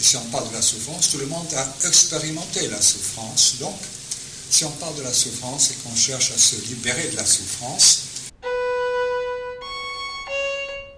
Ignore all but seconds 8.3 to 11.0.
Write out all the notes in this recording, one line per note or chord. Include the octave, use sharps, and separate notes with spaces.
B4
C#6
C#5